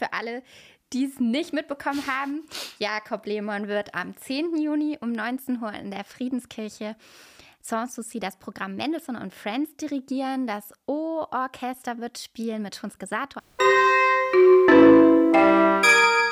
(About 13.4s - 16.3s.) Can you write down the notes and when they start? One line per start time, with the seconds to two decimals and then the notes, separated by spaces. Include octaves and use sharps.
13.60 G4 C5 A#6
14.33 F#4 C5
14.68 C#4 E4 B4
15.34 G3 E5 G5
15.83 A#4 D#6 G#6 D7